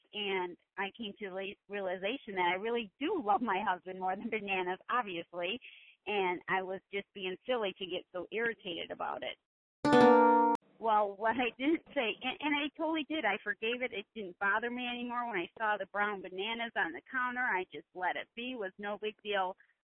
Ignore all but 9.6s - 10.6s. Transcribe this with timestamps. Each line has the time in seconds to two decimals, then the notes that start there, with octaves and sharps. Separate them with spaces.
9.85 D4
9.93 B3
10.00 A#3